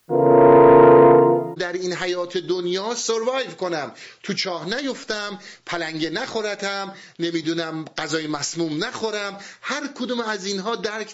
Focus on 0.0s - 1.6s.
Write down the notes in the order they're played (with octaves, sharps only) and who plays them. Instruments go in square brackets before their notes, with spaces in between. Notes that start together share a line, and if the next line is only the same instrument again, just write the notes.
[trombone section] C#3 E3 B3 F4 A4 A#4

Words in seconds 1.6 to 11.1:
در این حیات دنیا سروایو کنم. تو چاه نیفتم پلنگه نخورتم نمی‌دونم غذای مسموم نخورم. هر کدوم از اینها درک